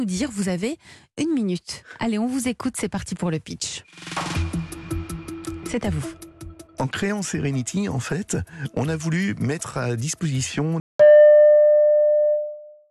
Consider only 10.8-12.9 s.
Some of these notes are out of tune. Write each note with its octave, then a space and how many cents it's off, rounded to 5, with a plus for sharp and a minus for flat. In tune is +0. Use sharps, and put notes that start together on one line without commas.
D5 +35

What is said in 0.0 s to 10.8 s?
dire. Vous avez une minute. Allez, on vous écoute. C'est parti pour le pitch. C'est à vous. En créant Serenity, en fait, on a voulu mettre à disposition